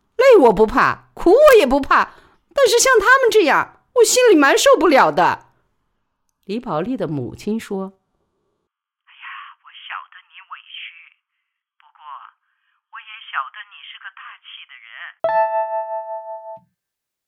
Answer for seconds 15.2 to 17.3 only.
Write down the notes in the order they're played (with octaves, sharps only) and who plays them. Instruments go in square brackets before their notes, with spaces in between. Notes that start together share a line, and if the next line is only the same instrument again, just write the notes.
[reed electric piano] E5 A5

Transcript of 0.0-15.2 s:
累我不怕，苦我也不怕，但是像他们这样，我心里蛮受不了的。李宝莉的母亲说：“哎呀，我晓得你委屈，不过我也晓得你是个大气的人，